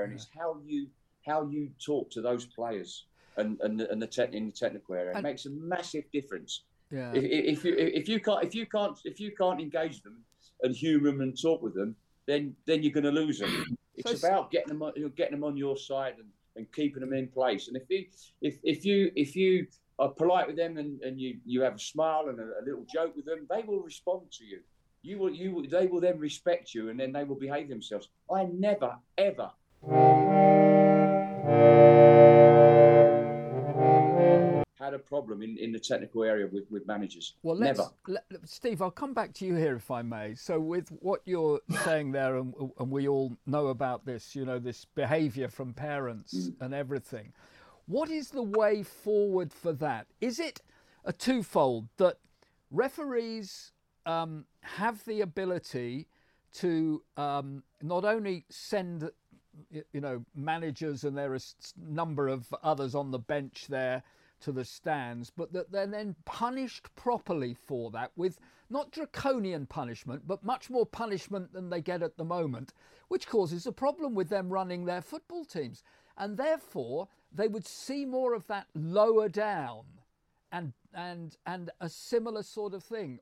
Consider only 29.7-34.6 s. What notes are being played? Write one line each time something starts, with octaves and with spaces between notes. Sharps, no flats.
C3 D#3
D#3 G3
C3
A#2 D3
C3
D3
C3 D#3
D3 F3
A#2
C3
A#2 D3